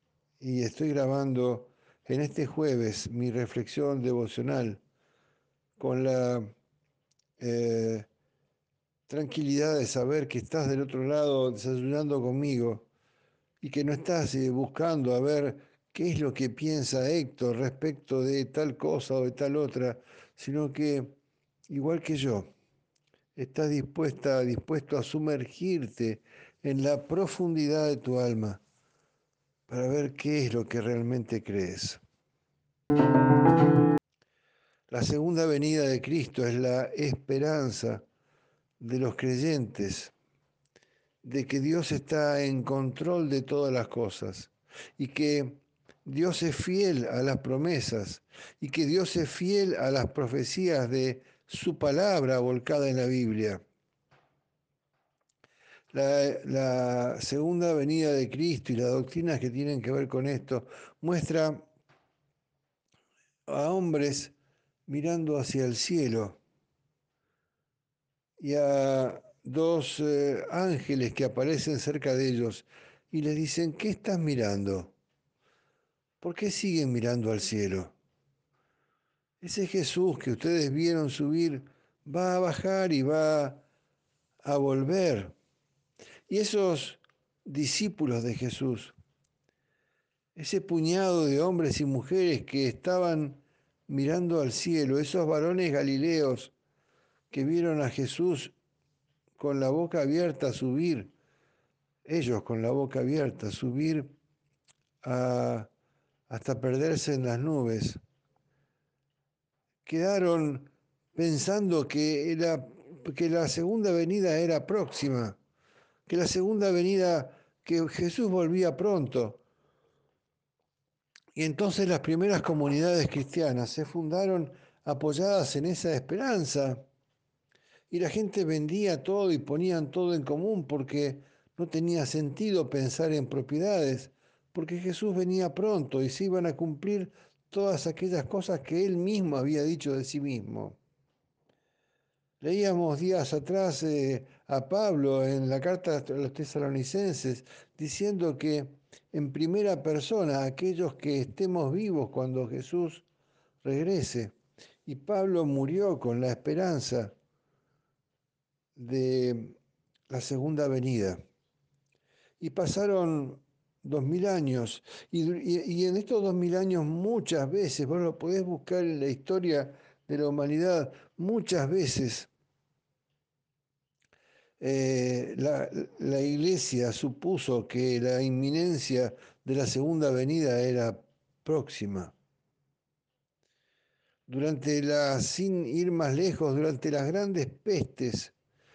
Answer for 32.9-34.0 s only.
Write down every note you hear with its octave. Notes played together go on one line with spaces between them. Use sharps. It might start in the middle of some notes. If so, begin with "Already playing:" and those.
Already playing: D3
C3
C3
D3
E3
D3
D3